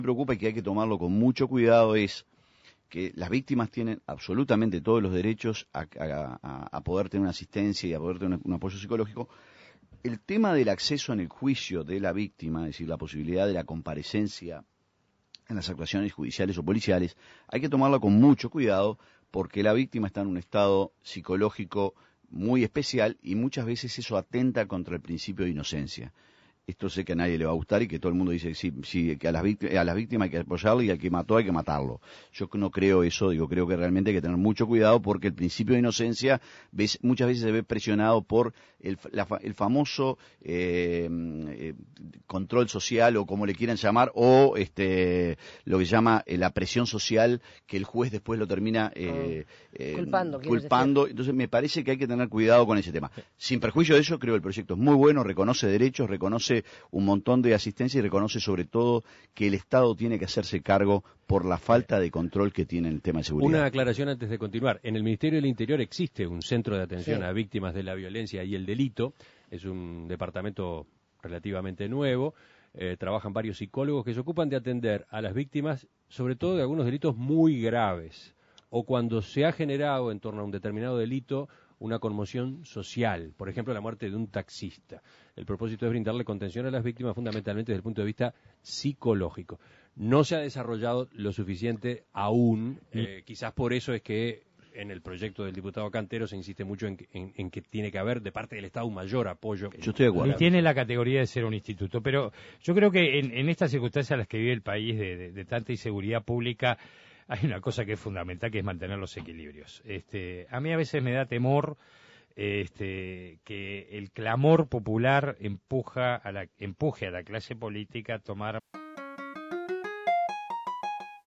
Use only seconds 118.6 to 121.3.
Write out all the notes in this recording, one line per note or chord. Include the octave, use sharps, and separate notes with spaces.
D#4
C#4
C#4
D#4
F4
F#4
G#4
F5
G#5
A#5
B5
G#5
G#5